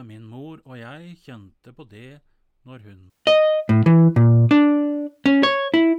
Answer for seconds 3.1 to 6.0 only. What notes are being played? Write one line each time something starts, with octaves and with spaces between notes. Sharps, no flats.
D#5
A2
E3
A#2
D4
C#4
C#5
E4